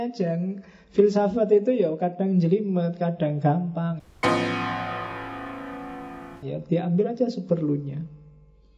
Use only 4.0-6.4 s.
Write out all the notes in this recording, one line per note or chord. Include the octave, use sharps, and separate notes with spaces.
A1 F3 B3 D#5 C6 C#7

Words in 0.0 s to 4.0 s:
aja. Filsafat itu ya kadang jelimet, kadang gampang